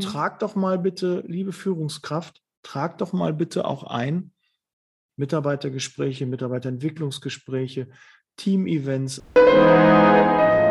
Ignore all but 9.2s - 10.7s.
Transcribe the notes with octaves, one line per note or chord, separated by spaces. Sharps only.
B4
E3 G#3 B3 D#4 G#4 C5
A2 F3 D#5